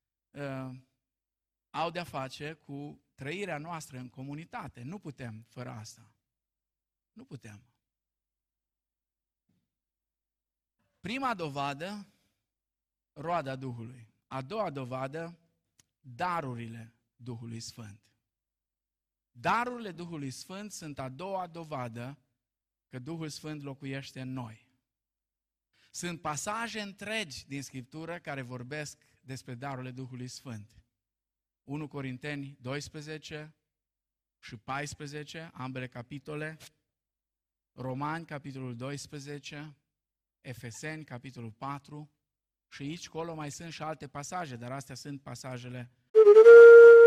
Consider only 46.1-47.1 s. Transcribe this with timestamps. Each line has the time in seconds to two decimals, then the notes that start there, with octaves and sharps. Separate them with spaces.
46.15 A4
46.25 G#4
46.35 A4
46.44 A#4